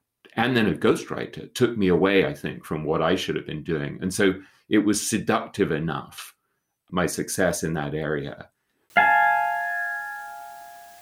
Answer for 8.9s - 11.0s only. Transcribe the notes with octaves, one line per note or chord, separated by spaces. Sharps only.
F5 G#5 A5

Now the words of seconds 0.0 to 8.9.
And then a ghostwriter took me away, I think, from what I should have been doing. And so it was seductive enough, my success in that area,